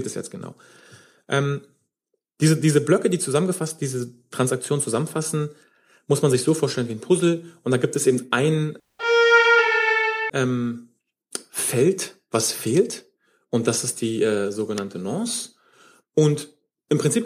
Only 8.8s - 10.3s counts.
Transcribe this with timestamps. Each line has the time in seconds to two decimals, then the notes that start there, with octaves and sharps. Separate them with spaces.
9.02 A#4
9.58 A4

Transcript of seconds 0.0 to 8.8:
das jetzt genau? Ähm, diese, diese Blöcke, die zusammengefasst, diese Transaktion zusammenfassen, muss man sich so vorstellen wie ein Puzzle. Und da gibt es eben ein